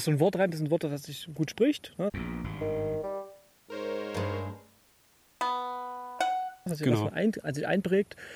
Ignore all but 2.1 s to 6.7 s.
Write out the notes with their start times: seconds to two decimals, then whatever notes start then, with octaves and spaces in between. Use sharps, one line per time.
2.14 A#1 E2
2.44 G#1 G2
2.61 D#3
3.03 G3
3.70 G#2 A#4 C5 C#5
4.14 G2 G#3
5.41 B3
6.20 F#5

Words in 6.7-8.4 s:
das sich genau. ein, also einprägt